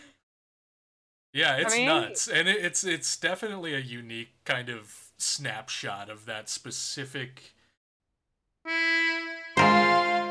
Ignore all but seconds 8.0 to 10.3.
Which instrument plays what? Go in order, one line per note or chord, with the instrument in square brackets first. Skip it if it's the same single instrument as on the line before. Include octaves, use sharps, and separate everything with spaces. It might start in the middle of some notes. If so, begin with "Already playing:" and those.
[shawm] E4
[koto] G#3 A#4 C5 [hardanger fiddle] F4 F5 [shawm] C6